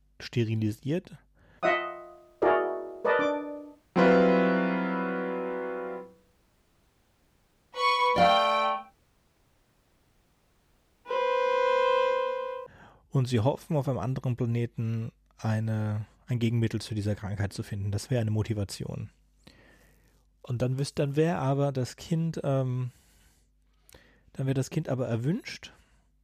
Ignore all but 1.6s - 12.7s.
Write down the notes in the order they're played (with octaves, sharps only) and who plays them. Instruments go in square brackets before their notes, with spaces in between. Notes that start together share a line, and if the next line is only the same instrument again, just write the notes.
[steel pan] F4 D#5 E5 F#5 D#6
E4 F#4 G#4 A#4 D5 D#5
A#4 B4 D5 D#5 A5
D4 D6
[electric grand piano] F#3 G3 C4 E4 F4 B4
[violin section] B4 C#6
[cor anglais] A3 [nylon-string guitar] D5 F5 [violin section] G5
[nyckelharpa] B4 C5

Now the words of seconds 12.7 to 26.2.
und sie hoffen, auf einem anderen Planeten eine, ein Gegenmittel zu dieser Krankheit zu finden. Das wäre eine Motivation. Und dann wüsste, dann wäre aber das Kind, ähm, dann wäre das Kind aber erwünscht,